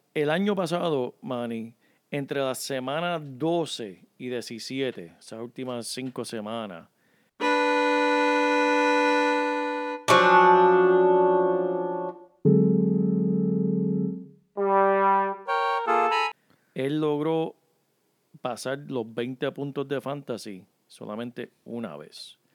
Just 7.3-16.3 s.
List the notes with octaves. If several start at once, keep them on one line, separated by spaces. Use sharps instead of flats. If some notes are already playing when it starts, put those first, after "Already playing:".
D4 B4
F3 F#3 C#4 D4
D3 F#3 G#3 C4 G#4 A4
G3
A#4 C#5 G5
A#3 F4 G#4 A4
G#5 A#5 B5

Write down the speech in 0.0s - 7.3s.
el año pasado, Manny, entre las semanas 12 y 17, esas últimas cinco semanas,